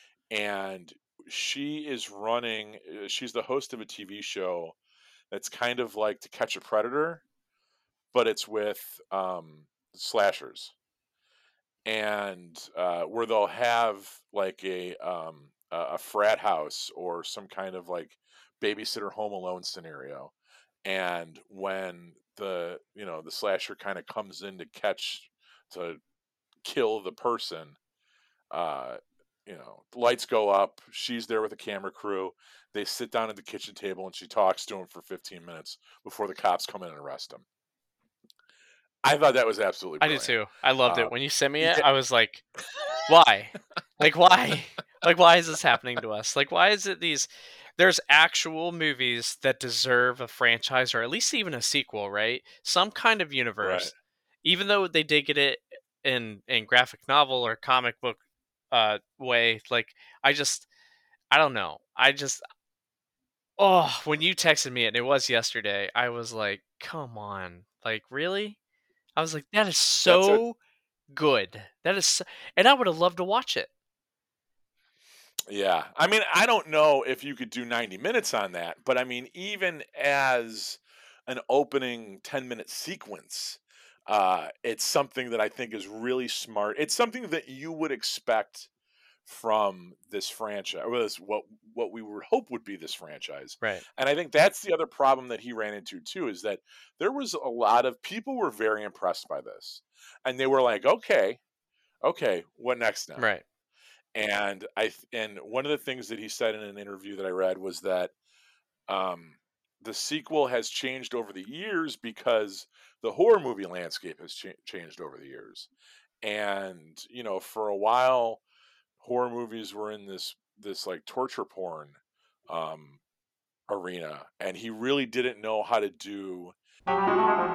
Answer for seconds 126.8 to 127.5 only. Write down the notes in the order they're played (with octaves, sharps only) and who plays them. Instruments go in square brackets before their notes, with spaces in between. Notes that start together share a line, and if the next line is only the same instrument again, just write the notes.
[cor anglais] F#3 [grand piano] G4
[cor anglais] G3
[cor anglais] G#3 [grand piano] F#4
[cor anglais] A3
G#3
F3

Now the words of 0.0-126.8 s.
and she is running. uh, She's the host of a TV show that's kind of like To Catch a Predator, but it's with um, slashers, and uh, where they'll have like a um, a frat house or some kind of like babysitter home alone scenario, and when the you know the slasher kind of comes in to catch to kill the person uh you know the lights go up she's there with a camera crew they sit down at the kitchen table and she talks to him for 15 minutes before the cops come in and arrest him i thought that was absolutely I did too. I loved uh, it when you sent me it. yeah. I was like, why? like why? Like why is this happening to us? Like why is it these? There's actual movies that deserve a franchise or at least even a sequel, right? Some kind of universe, right even though they did get it in in graphic novel or comic book uh way. Like I just, I don't know. I just Oh, when you texted me and it was yesterday, I was like, "Come on. Like, really?" I was like, "That is a so good. That is so... and I would have loved to watch it." yeah i mean i don't know if you could do 90 minutes on that but i mean even as an opening 10 minute sequence uh it's something that i think is really smart it's something that you would expect from this franchise was what what we would hope would be this franchise Right. and i think that's the other problem that he ran into too is that there was a lot of people were very impressed by this and they were like okay okay what next now Right. and i and one of the things that he said in an interview that i read was that um the sequel has changed over the years because the horror movie landscape has cha- changed over the years and you know for a while horror movies were in this this like torture porn um arena and he really didn't know how to do